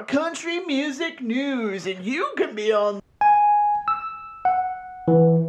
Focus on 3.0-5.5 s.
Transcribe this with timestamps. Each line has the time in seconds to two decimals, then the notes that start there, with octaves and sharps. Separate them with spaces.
3.21 G#5
3.88 E6
4.45 F#5
5.08 E3